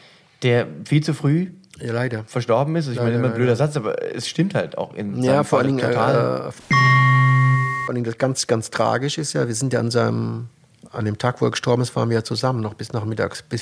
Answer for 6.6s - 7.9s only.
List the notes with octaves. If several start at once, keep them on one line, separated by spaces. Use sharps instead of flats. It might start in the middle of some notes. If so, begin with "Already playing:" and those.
C3 C#6 A#6 C7